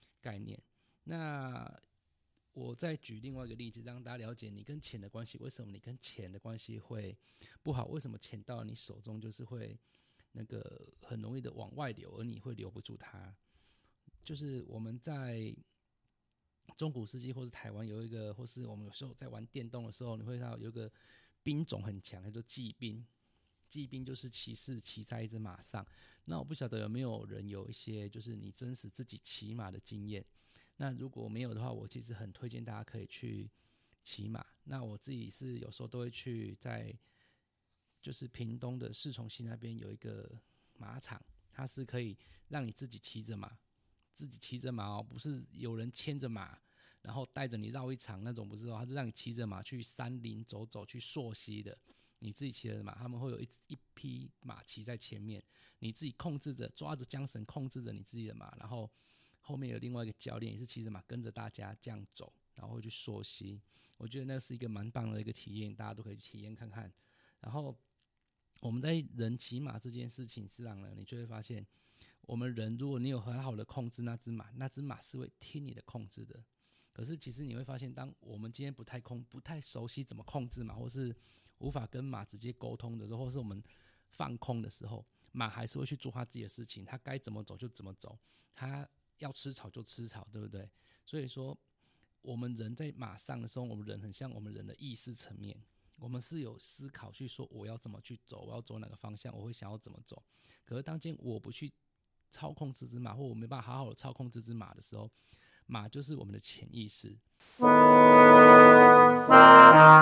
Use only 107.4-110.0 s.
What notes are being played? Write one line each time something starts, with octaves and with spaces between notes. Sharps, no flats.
A2 D#3 B3
A#2 D#3 A#3 C4
D#3